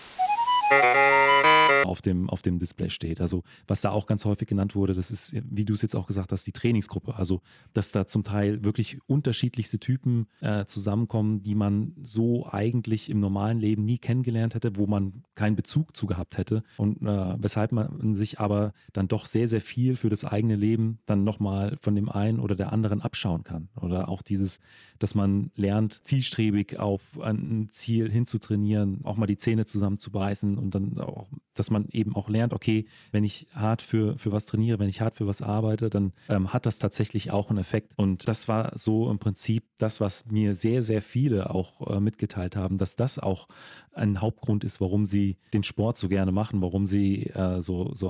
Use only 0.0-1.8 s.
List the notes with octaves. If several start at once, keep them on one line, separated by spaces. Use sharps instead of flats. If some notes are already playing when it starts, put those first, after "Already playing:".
F#5
G#5
A#5
B5
G#5
C#3
B2 F#5
C#3 G#5
A#5
B5
D#3 B5
C#3